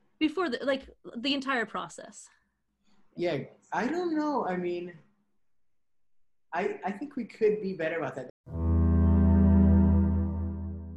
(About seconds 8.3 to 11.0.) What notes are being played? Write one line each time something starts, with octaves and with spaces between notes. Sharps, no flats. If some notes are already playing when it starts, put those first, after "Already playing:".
E2 G3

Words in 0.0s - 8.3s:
Before the like the entire process. Yeah, I don't know. I mean I, I think we could be better about that.